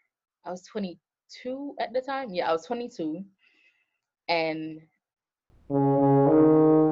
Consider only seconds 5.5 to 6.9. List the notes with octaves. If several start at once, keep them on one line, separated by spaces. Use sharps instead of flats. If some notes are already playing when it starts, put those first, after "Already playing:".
C#3
C#3
D#3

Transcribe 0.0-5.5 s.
I was 22 22 at the time. Yeah, I was 22. And